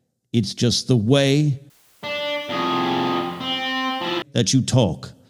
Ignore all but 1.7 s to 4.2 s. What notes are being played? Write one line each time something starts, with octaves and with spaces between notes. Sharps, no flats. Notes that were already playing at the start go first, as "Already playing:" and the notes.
D4
F2 G#4
C4
F3 E4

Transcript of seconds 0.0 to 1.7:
it's just the way